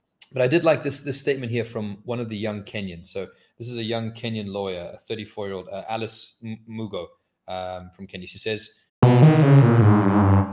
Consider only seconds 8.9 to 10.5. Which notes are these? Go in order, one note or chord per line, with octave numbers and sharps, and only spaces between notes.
B2
D#3
C#3
A#2
G#2
G2
G#2
G2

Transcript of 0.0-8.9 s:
but I did like this this statement here from one of the young Kenyans. So this is a young Kenyan lawyer, a 34 year old uh, Alice Mugo um, from Kenya. She says,